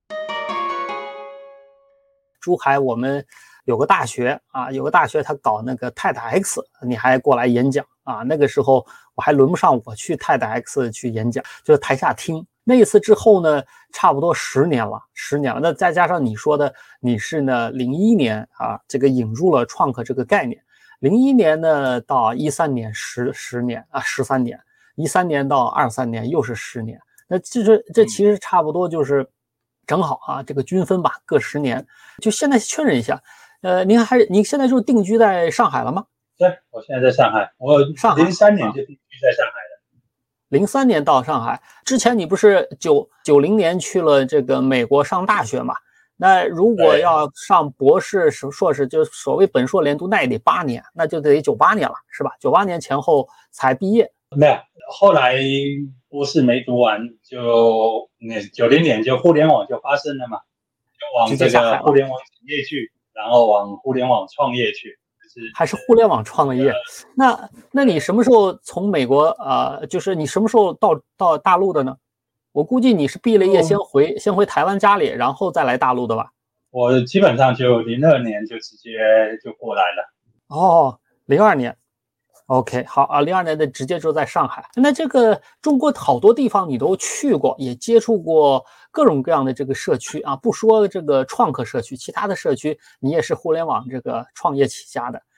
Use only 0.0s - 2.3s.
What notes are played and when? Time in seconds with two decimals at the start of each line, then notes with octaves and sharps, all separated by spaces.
0.10 D#5
0.29 A#4 D5 D6
0.49 F4 C#5 C#6
0.69 B4 C#5 C#6
0.89 G#4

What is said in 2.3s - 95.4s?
珠海我们。有个大学啊，有个大学他搞那个泰达 X，你还过来演讲啊？那个时候 我还轮不上我去泰达 X 去演讲，就是台下听。那一次之后呢，差不多十年了，十年了。那再加上你说的，你是呢零一年啊，这个引入了创客这个概念。零一年呢到一三年十十年啊，十三年，一三年到二三年又是十年。那其实这其实差不多就是。正好啊，这个均分吧，各十年。就现在确认一下，呃，您还是您现在就定居在上海了吗？对，我现在在上海，我上海零三年就定居在上海的。零三年到上海之前，你不是九九零年去了这个美国上大学嘛？那如果要上博士、硕硕士，就所谓本硕连读，那也得八年，那就得九八年了，是吧？九八年前后才毕业。没有，后来博士没读完，就那九零年就互联网就发生了嘛，就往这个互联网企业去，然后往互联网创业去，就是还是互联网创的业。那那你什么时候从美国呃，就是你什么时候到到大陆的呢？我估计你是毕了业哦先回先回台湾家里，然后再来大陆的吧？我基本上就零二年就直接就过来了。哦，零二年，OK，好啊，零二年的直接就在上海。那这个中国好多地方你都去过，也接触过各种各样的这个社区啊，不说这个创客社区，其他的社区你也是互联网这个创业起家的。